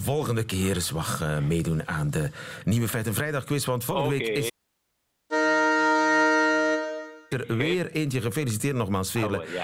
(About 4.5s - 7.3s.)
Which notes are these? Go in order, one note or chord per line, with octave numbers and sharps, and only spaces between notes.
D#4 A#4